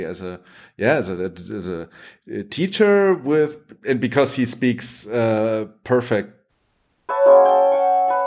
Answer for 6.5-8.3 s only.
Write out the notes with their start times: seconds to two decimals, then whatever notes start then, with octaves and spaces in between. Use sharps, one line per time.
7.09 B4 C#5 E5 A5
7.26 F#3 G#3 A#3 C#4
7.45 G5 A5
7.72 F#5 C#6
8.08 B4 A5